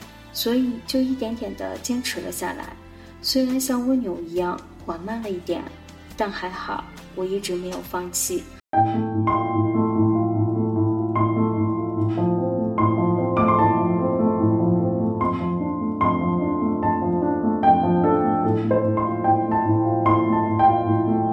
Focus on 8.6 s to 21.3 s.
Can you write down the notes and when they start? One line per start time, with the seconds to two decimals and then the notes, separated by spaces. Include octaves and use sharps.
8.73 A2 G5
8.94 A3
9.14 A2
9.27 C6
9.34 F4
9.54 A2
9.74 A3
9.95 A2
10.15 F4
10.35 A2
10.55 A3
10.76 A2
10.96 F4
11.16 A2 C6
11.36 A3
11.57 A2
11.77 F4
11.97 A2
12.17 F3
12.38 C4
12.58 A3
12.78 A2 C6
12.98 F3
13.18 C4
13.37 A3 D6
13.48 C6
13.58 A2 A5
13.79 F3
13.99 C4
14.19 A3
14.39 A2
14.60 F3
14.80 C4
15.00 A3
15.20 F2 C6
15.41 F3
15.61 D4
15.81 A3
16.01 F2 C6
16.21 F3
16.42 D4
16.61 A3
16.82 F2 A5
17.02 F3
17.22 D4
17.43 A3
17.63 F2 G5
17.83 F3
18.03 D4 A4
18.24 A3
18.43 A2 A4
18.64 A3
18.71 C5
18.84 A2
18.97 C6
19.05 F4
19.24 A2 G5
19.45 A3
19.51 A5
19.65 A2
19.85 F4
20.05 A2 C6
20.26 A3
20.33 A5
20.46 A2
20.59 G5
20.66 F4
20.86 A2
21.07 A3